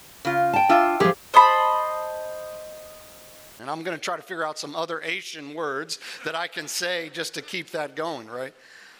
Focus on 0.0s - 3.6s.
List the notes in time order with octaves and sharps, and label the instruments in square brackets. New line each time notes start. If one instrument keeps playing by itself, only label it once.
[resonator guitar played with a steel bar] C#3 F4
[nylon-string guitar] G5 A5
[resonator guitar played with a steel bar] D4 F4 E5
[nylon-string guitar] D#3 F3 [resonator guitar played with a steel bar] G4 G#4
[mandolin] C5 D#5 A5 B5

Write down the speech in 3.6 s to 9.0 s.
And I'm going to try to figure out some other Asian words that I can say just to keep that going, right?